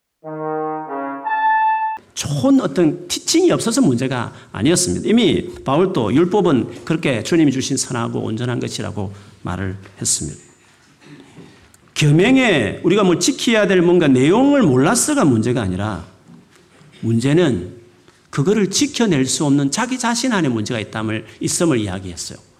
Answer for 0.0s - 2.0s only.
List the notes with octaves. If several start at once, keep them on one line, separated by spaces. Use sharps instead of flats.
D#3
C#3
A5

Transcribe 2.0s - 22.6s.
좋은 어떤 티칭이 없어서 문제가 아니었습니다. 이미 바울도 율법은 그렇게 주님이 주신 선하고 온전한 것이라고 말을 했습니다. 겸행에 우리가 뭘 지켜야 될 뭔가 내용을 몰랐어가 문제가 아니라 문제는 그거를 지켜낼 수 없는 자기 자신 안에 문제가 있담을, 있음을 이야기했어요.